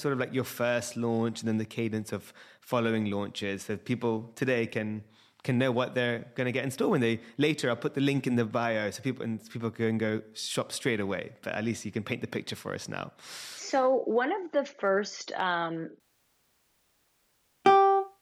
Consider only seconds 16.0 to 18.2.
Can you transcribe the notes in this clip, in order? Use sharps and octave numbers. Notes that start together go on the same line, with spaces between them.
G4